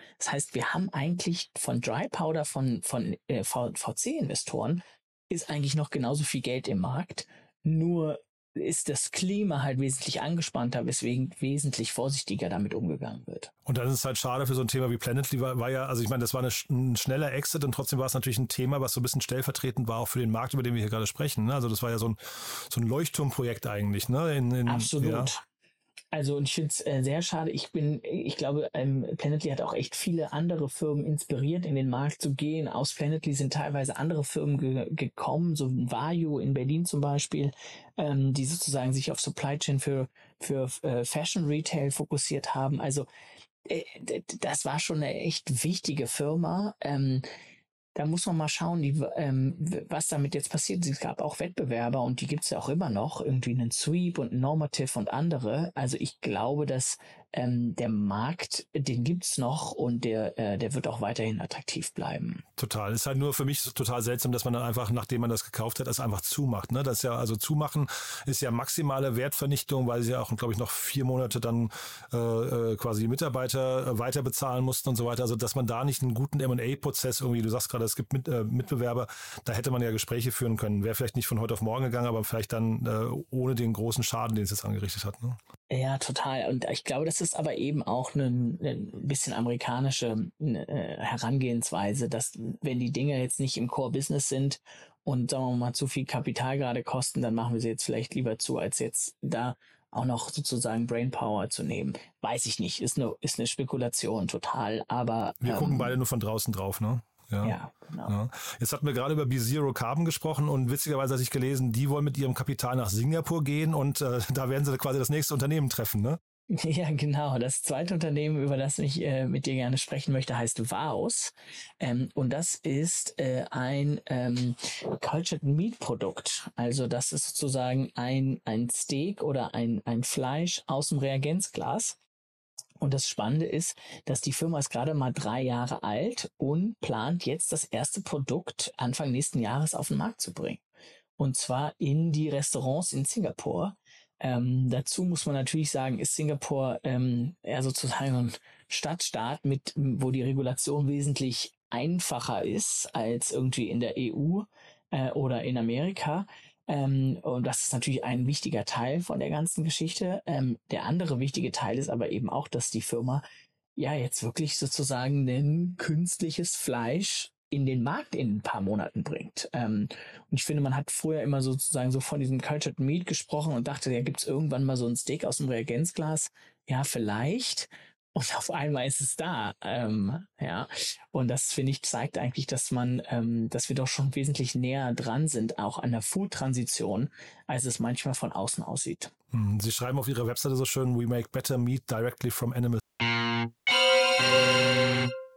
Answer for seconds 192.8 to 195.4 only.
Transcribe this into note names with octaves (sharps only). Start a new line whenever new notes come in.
A#2
C5 F#5 B5 F6
B2 G4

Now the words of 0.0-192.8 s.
Das heißt, wir haben eigentlich von Dry Powder von, von äh, VC-Investoren ist eigentlich noch genauso viel Geld im Markt nur ist das Klima halt wesentlich angespannter, weswegen wesentlich vorsichtiger damit umgegangen wird. Und dann ist es halt schade für so ein Thema wie Planetly, war, war ja, also ich meine, das war eine, ein schneller Exit und trotzdem war es natürlich ein Thema, was so ein bisschen stellvertretend war auch für den Markt, über den wir hier gerade sprechen. Ne? Also das war ja so ein, so ein Leuchtturmprojekt eigentlich. Ne? In, in, Absolut. Ja. Also und ich finde es äh, sehr schade. Ich bin, ich glaube, ähm, Planetly hat auch echt viele andere Firmen inspiriert, in den Markt zu gehen. Aus Planetly sind teilweise andere Firmen ge gekommen, so Vario in Berlin zum Beispiel, ähm, die sozusagen sich auf Supply Chain für für äh, Fashion Retail fokussiert haben. Also äh, das war schon eine echt wichtige Firma. Ähm, da muss man mal schauen, die, ähm, was damit jetzt passiert. Es gab auch Wettbewerber und die gibt es ja auch immer noch, irgendwie einen Sweep und Normative und andere. Also ich glaube, dass ähm, der Markt, den gibt's noch und der, äh, der wird auch weiterhin attraktiv bleiben. Total. Ist halt nur für mich total seltsam, dass man dann einfach, nachdem man das gekauft hat, das einfach zumacht. Ne? Das ist ja, also zumachen ist ja maximale Wertvernichtung, weil sie ja auch, glaube ich, noch vier Monate dann äh, äh quasi die Mitarbeiter äh, weiter bezahlen mussten und so weiter. Also dass man da nicht einen guten M&A-Prozess irgendwie, du sagst gerade, es gibt mit, äh, Mitbewerber, da hätte man ja Gespräche führen können. Wäre vielleicht nicht von heute auf morgen gegangen, aber vielleicht dann äh, ohne den großen Schaden, den es jetzt angerichtet hat. Ne? Ja, total. Und ich glaube, das ist aber eben auch eine, eine bisschen amerikanische äh, Herangehensweise, dass wenn die Dinge jetzt nicht im Core-Business sind und sagen wir mal zu viel Kapital gerade kosten, dann machen wir sie jetzt vielleicht lieber zu, als jetzt da auch noch sozusagen Brainpower zu nehmen. Weiß ich nicht, ist eine, ist eine Spekulation total, aber. Wir ähm, gucken beide nur von draußen drauf, ne? Ja, ja genau. Ja. Jetzt hatten wir gerade über B-Zero Carbon gesprochen und witzigerweise hatte ich gelesen, die wollen mit ihrem Kapital nach Singapur gehen und äh, da werden sie quasi das nächste Unternehmen treffen, ne? Ja, genau. Das zweite Unternehmen, über das ich äh, mit dir gerne sprechen möchte, heißt Vaos. Ähm, und das ist äh, ein ähm, Cultured Meat Produkt. Also das ist sozusagen ein, ein Steak oder ein, ein Fleisch aus dem Reagenzglas. Und das Spannende ist, dass die Firma ist gerade mal drei Jahre alt und plant jetzt das erste Produkt Anfang nächsten Jahres auf den Markt zu bringen. Und zwar in die Restaurants in Singapur. Ähm, dazu muss man natürlich sagen, ist Singapur ähm, eher sozusagen ein Stadtstaat mit, wo die Regulation wesentlich einfacher ist als irgendwie in der EU äh, oder in Amerika. Ähm, und das ist natürlich ein wichtiger Teil von der ganzen Geschichte. Ähm, der andere wichtige Teil ist aber eben auch, dass die Firma ja jetzt wirklich sozusagen ein künstliches Fleisch in den Markt in ein paar Monaten bringt. Ähm, und ich finde, man hat früher immer sozusagen so von diesem Cultured Meat gesprochen und dachte, ja, gibt's irgendwann mal so ein Steak aus dem Reagenzglas? Ja, vielleicht und auf einmal ist es da. Ähm, ja, und das finde ich zeigt eigentlich, dass man, ähm, dass wir doch schon wesentlich näher dran sind, auch an der Food-Transition, als es manchmal von außen aussieht. Hm, Sie schreiben auf Ihrer Webseite so schön, we make better meat directly from animal